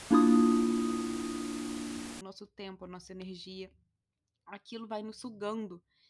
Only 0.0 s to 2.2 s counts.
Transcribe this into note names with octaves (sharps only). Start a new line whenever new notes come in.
A#3 D4 E4 F4 D#6